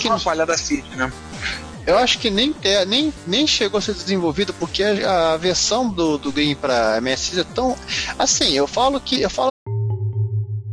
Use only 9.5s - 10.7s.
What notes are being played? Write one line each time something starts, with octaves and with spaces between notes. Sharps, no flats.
A2
G#2
A2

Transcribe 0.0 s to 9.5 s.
que com a não- falhada City, né? Eu acho que nem, te- nem, nem chegou a ser desenvolvido porque a, a versão do, do game para MSX é tão. Assim, eu falo que. Eu falo